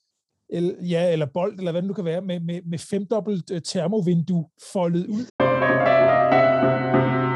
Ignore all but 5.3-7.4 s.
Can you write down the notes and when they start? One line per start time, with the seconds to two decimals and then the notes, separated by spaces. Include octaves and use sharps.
5.40 C3 C5 D5
5.62 C#5 D#5
5.70 C3
5.80 F5
5.86 D5 E5
6.01 C3
6.08 D#5 F5
6.31 C3 E5 F#5
6.63 C3
6.94 C3